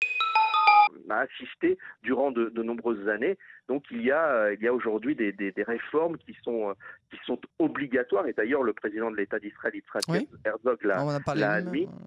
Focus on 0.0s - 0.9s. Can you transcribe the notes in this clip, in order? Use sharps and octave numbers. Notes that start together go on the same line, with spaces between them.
D#7
E6
A5
D#6
G#5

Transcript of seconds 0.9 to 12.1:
a assisté durant de, de, nombreuses années. Donc il y a, il y a aujourd'hui des, des, des, réformes qui sont, qui sont obligatoires. Et d'ailleurs, le président de l'État d'Israël, Yitzhak Herzog, l'a admis.